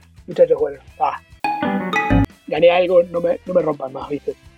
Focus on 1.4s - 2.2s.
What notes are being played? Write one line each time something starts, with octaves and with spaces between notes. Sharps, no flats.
G#5
G3 B3 D4
F#3
A4 G#5 D#6 B6
G#1 F3 B3 C#4 D5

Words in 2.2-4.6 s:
gané algo, no me, no me rompan más, ¿viste?